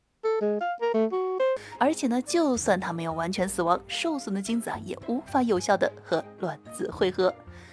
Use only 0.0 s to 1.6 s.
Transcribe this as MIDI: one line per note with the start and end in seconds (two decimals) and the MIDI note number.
0.24 0.41 69
0.41 0.56 56
0.61 0.73 77
0.81 0.91 70
0.94 1.05 57
1.12 1.36 66
1.39 1.54 72